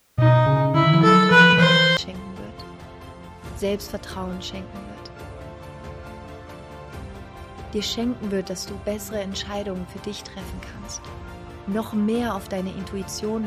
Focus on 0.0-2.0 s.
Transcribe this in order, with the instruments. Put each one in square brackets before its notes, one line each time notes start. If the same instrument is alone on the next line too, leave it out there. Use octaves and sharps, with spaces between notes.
[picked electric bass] B2 [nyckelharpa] D#4
[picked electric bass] C#3
[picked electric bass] D3 [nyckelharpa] E4
[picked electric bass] D#3
F3
[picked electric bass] F#3 [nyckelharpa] A4
[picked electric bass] F3 [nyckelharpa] B4
[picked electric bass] F3
[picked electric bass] E3 [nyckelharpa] C5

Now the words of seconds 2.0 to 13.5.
schenken wird. Selbstvertrauen schenken wird. Dir schenken wird, dass du bessere Entscheidungen für dich treffen kannst. Noch mehr auf deine Intuition